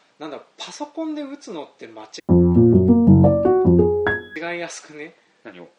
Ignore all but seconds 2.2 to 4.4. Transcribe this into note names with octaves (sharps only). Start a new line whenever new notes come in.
F2
A#2
F#2
A#3
F#1
D5
F#4
F2
G#4
G#6